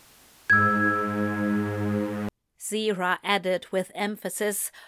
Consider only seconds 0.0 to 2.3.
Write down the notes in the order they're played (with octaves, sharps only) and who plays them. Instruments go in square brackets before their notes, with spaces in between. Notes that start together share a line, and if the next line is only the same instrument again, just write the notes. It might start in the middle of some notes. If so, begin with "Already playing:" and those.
[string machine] G#2 [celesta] E6 G#6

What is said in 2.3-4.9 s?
Zira added with emphasis,